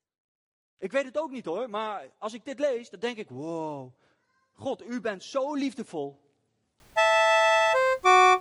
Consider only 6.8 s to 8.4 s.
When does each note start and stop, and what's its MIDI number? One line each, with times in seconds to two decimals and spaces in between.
6.97 7.73 76
6.97 7.73 81
7.74 7.93 72
8.05 8.33 66
8.05 8.33 86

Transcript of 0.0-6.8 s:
Ik weet het ook niet hoor, maar als ik dit lees, dan denk ik, wow, God, u bent zo liefdevol.